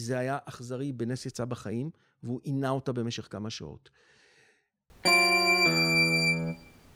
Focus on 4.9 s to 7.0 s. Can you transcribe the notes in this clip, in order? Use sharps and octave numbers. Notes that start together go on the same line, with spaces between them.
F#3 F4 D7
E2 E3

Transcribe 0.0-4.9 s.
זה היה אכזרי, בנס יצא בחיים, והוא עינה אותה במשך כמה שעות.